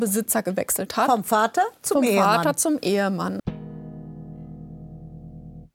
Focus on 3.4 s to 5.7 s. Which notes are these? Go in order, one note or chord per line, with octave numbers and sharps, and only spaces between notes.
E1 D#3 G#3 B3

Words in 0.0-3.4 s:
Besitzer gewechselt hat. Vom Vater zum Vom Ehemann. Vater zum Ehemann.